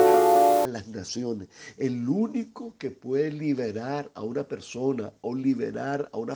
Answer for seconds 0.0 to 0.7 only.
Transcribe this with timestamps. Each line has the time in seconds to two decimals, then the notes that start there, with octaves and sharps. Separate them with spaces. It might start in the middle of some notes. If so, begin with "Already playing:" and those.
Already playing: F3 D4 F#4 A4
0.13 G#4 D5 F5
0.35 D4